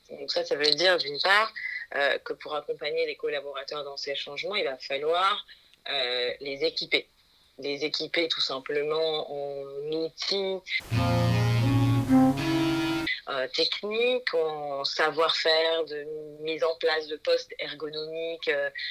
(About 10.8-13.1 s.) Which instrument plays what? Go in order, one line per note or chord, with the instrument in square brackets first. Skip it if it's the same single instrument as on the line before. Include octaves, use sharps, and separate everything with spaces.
[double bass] F2 F3 [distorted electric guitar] A#2
[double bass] G#3
G#1 C#4
[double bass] C#3 [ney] C4
[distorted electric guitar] D#3 D#4 [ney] E4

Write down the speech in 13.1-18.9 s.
euh, techniques, en savoir-faire de mise en place de postes ergonomiques euh,